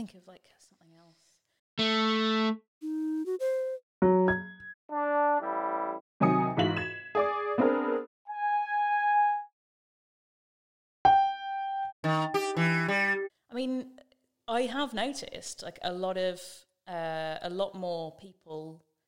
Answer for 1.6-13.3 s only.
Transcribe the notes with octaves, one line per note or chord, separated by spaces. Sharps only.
A3
D#4
F#4
C5
F#3
G#6
D4
A1 G3 E4
C3 D#3 F#3 G#5 D#6 C#7
G#2 E3 F4 F#4 B6 F#7
G#6 E7
G#4 D5 D6
B3 C4 D4 G#4 A#4
G#5
G5
D#3
G4
E3
G3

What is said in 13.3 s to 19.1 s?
I mean, I have noticed like a lot of uh, a lot more people